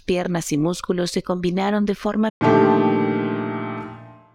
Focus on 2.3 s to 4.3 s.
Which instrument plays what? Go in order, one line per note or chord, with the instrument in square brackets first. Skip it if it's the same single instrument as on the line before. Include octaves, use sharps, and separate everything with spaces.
[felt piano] A#2 D3 D#3 F3 A3 G4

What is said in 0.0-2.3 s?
piernas y músculos se combinaron de forma